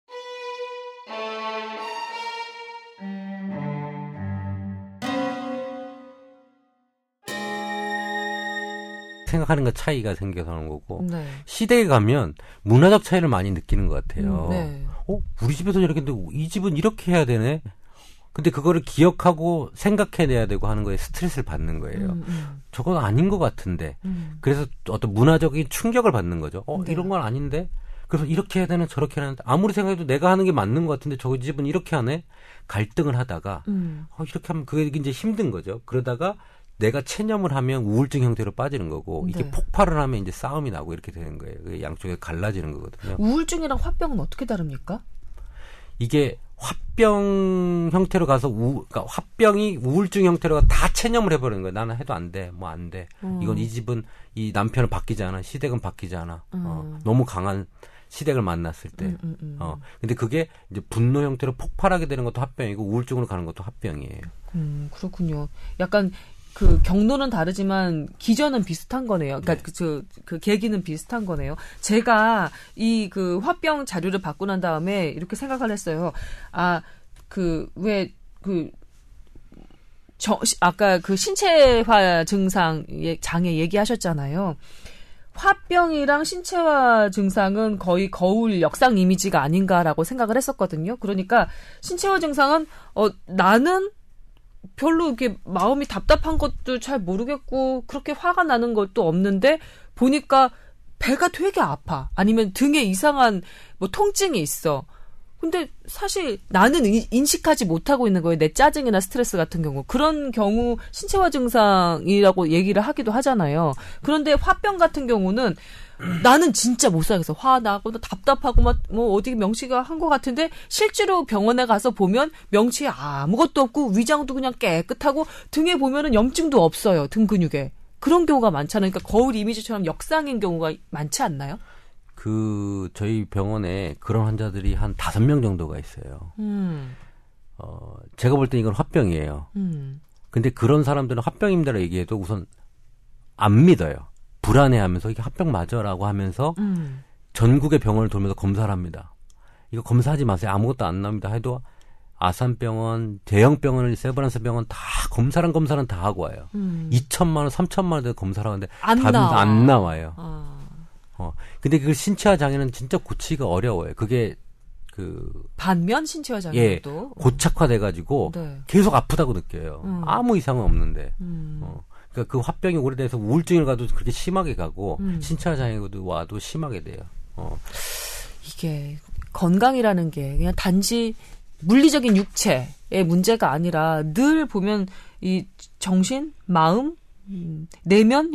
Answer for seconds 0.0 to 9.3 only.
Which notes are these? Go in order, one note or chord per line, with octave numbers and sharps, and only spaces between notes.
B4
A3
A#5
A#4
G3
D3
G2
B3 C#4 C5
G#3 E4 G#4 D5 A#6